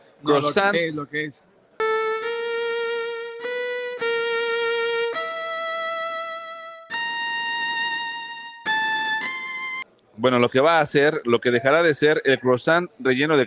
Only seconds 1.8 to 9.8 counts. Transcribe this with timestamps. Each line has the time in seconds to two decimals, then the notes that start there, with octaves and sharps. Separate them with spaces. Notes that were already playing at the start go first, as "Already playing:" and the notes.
Already playing: A4
2.24 A#4
3.41 B4
3.99 A#4
5.15 E5
6.91 A#5
8.65 A5
9.23 C6